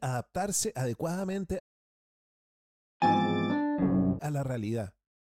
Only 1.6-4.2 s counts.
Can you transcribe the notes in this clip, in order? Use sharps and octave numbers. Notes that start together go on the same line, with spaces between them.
E2 G#2 F3 C4 G#5 D6 A6
D4
G1 C2 F#2